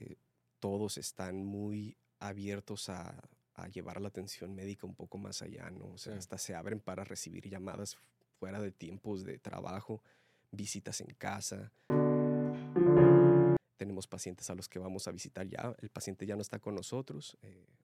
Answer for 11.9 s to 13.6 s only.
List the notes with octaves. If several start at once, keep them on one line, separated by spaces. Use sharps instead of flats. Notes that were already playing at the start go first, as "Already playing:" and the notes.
Already playing: B2 D3
F3
D3
C#3 F3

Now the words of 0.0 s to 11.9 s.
todos están muy abiertos a, llevar la atención médica un poco más allá, ¿no? O sea, hasta se abren para recibir llamadas fuera de tiempos de trabajo, visitas en casa.